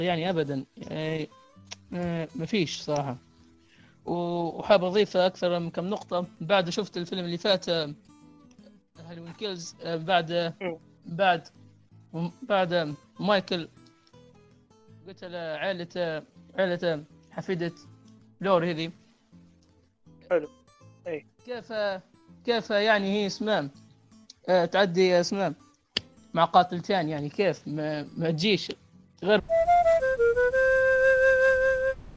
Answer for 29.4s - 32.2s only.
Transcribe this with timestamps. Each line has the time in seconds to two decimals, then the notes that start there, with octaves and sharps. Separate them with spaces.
29.49 E5
29.66 F5
29.84 E5
30.01 C5
30.18 A#4
30.35 B4
30.52 C5